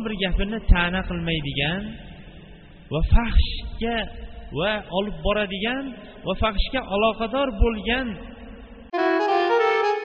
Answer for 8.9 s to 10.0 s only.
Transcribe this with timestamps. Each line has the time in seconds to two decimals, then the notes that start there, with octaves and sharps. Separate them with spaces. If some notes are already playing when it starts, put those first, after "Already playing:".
8.93 F4
8.97 E4 F#4
9.19 G#4
9.28 F4 G4
9.50 A#4
9.59 G4 A4
9.83 G#4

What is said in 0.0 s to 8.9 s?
bir gapini ta'na qilmaydigan va fahshga va olib boradigan va fahshga aloqador bo'lgan